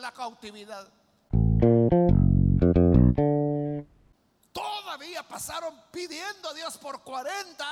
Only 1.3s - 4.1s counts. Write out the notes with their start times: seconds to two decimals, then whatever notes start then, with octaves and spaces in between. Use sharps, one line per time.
1.33 A1
1.62 A#2
1.92 F3
2.09 F#1
2.62 F2
2.76 F2
2.94 B1
3.18 D3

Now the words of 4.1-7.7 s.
todavía pasaron pidiendo a Dios por 40